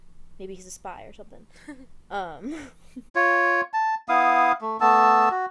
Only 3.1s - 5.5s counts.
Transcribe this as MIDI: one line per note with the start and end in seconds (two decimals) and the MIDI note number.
3.15 3.61 65
3.15 3.61 73
3.74 3.95 81
4.09 4.52 59
4.09 4.52 64
4.09 4.52 77
4.09 4.52 87
4.61 4.77 57
4.80 5.29 57
4.80 5.29 59
4.80 5.29 81
4.80 5.29 88
5.31 5.46 66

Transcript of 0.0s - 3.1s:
maybe he's a spy or something. um,